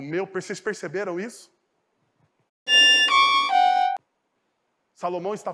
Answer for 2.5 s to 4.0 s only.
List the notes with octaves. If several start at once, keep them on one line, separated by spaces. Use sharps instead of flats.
A6 F7
C#6 D6
F#5 G5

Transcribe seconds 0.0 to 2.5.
meu, vocês perceberam isso?